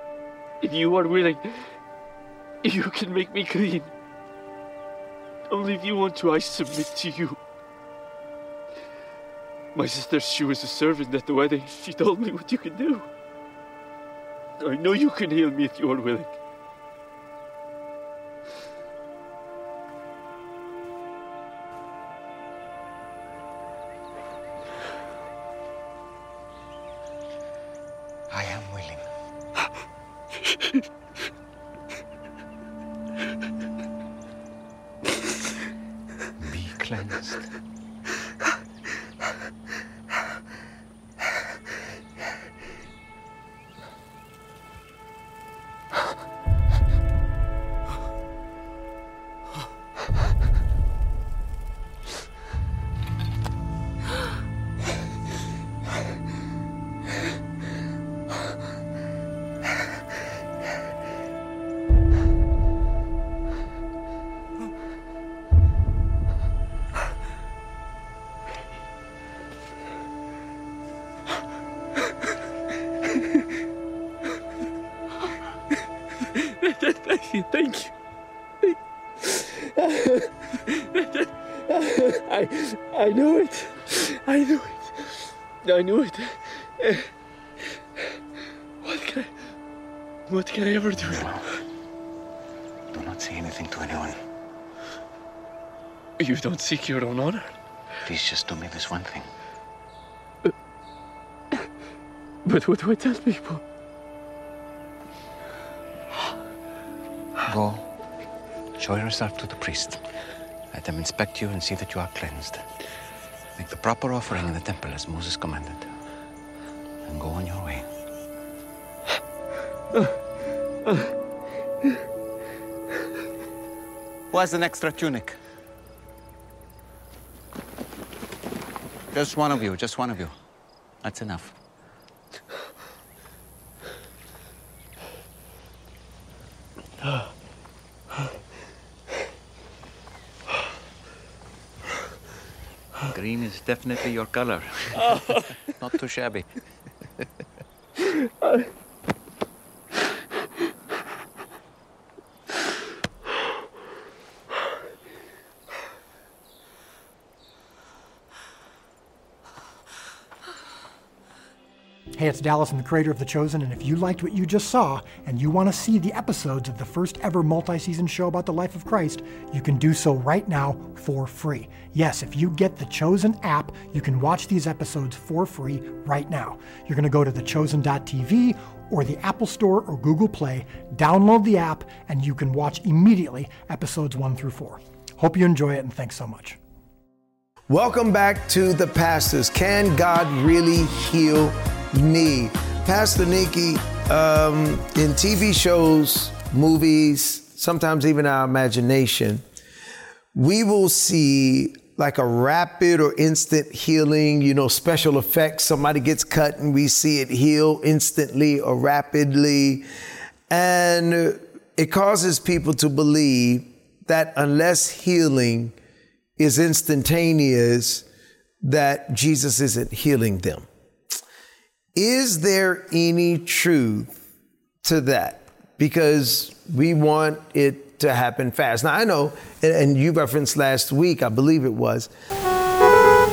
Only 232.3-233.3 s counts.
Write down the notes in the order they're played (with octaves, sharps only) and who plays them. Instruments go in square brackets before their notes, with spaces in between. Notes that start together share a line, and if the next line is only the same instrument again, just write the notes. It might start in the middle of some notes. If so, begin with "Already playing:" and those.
Already playing: [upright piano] G4
[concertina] F#4
[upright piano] G#4 [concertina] B4
[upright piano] A4
G#4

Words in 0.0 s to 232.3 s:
if you are willing, you can make me clean. Only if you want to, I submit to you. My sister, she was a servant at the wedding. She told me what you can do. I know you can heal me if you are willing. Thank you. I I knew it. I knew it. I knew it. What can I what can I ever do? Do not say anything to anyone. You don't seek your own honor. Please just do me this one thing. But what do I tell people? Show yourself to the priest. Let them inspect you and see that you are cleansed. Make the proper offering in the temple as Moses commanded. And go on your way. Who has an extra tunic? Just one of you, just one of you. That's enough. Is definitely your color. Oh. Not too shabby. Hey, it's Dallas, I'm the creator of The Chosen, and if you liked what you just saw and you want to see the episodes of the first ever multi season show about the life of Christ, you can do so right now for free. Yes, if you get The Chosen app, you can watch these episodes for free right now. You're going to go to thechosen.tv or the Apple Store or Google Play, download the app, and you can watch immediately episodes 1 through 4. Hope you enjoy it, and thanks so much. Welcome back to the pastors. Can God really heal me? Pastor Nikki, um, in TV shows, movies, sometimes even our imagination, we will see like a rapid or instant healing, you know, special effects. Somebody gets cut and we see it heal instantly or rapidly. And it causes people to believe that unless healing is instantaneous, that Jesus isn't healing them. Is there any truth to that? Because we want it to happen fast. Now, I know, and, you referenced last week, I believe it was,